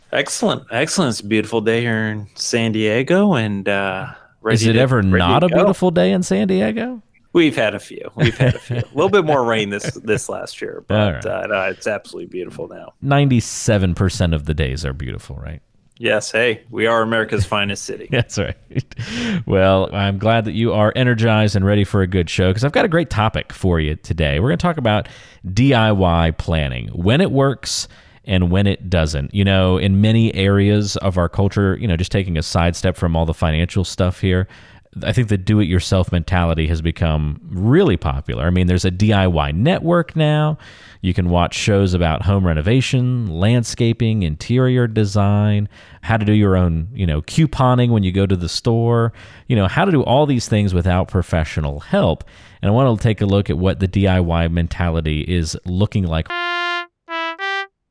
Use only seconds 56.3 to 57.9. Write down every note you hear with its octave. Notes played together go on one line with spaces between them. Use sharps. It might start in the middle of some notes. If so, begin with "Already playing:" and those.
Already playing: F4
E4
G4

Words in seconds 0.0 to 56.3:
Excellent. Excellent. It's a beautiful day here in San Diego. And uh, is it to, ever not a beautiful day in San Diego? We've had a few. We've had a few. a little bit more rain this this last year, but right. uh, no, it's absolutely beautiful now. Ninety-seven percent of the days are beautiful, right? Yes, hey, we are America's finest city. That's right. Well, I'm glad that you are energized and ready for a good show because I've got a great topic for you today. We're going to talk about DIY planning, when it works and when it doesn't. You know, in many areas of our culture, you know, just taking a sidestep from all the financial stuff here, I think the do it yourself mentality has become really popular. I mean, there's a DIY network now. You can watch shows about home renovation, landscaping, interior design, how to do your own, you know, couponing when you go to the store, you know, how to do all these things without professional help. And I want to take a look at what the DIY mentality is looking like